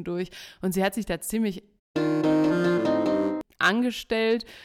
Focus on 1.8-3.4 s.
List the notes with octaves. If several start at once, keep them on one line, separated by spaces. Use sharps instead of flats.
D#3 D4 F4
D#3 C4 D#4
D4 F4
F3
D4 F4
A2
C4 D#4
G2 C4 D#4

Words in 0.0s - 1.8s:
durch. Und sie hat sich da ziemlich